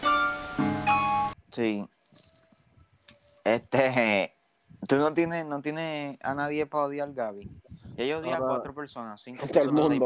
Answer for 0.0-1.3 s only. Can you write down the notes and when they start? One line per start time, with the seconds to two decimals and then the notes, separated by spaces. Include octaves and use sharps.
0.03 D4 F#5 D6 F6
0.58 G#2 D3
0.87 G#5 C#6 E6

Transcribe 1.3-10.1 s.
Sí. Este, tú no tienes, no tienes a nadie para odiar, Gaby. Ya yo odié a cuatro personas, cinco Todo el personas, mundo.